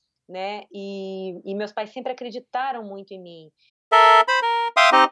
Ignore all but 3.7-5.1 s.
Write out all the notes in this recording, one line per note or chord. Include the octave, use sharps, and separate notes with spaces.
A4 A#4 E5
C5 B5
A#4
E5 F5 G5 C6 D#6
C4 D#4 G4 D#5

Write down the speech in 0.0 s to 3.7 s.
né? E, e meus pais sempre acreditaram muito em mim.